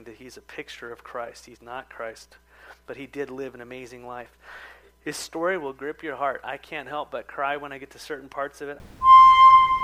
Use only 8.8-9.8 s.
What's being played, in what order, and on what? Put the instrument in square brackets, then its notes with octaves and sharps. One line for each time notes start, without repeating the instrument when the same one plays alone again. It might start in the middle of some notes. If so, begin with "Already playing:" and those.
[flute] C6